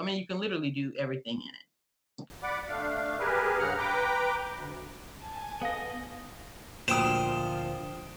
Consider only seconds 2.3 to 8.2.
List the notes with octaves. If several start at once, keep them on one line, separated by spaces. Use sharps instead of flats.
D5 F#5 B5 D6
A3 D4 F5
G4 G#4 A#4 B4
G2 C#3 F#5 A#5 F6
B4 G5 A#5 D6
D2
G#5 A5
B3 A4 D#5 F5
D2 A#2 F3 C5 G5 D#6 E7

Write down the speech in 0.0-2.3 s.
I mean, you can literally do everything in it.